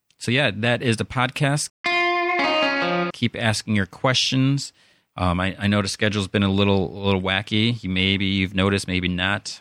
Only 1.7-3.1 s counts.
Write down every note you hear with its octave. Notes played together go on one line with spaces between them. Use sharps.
F4
C#4
D#4
C#4
F3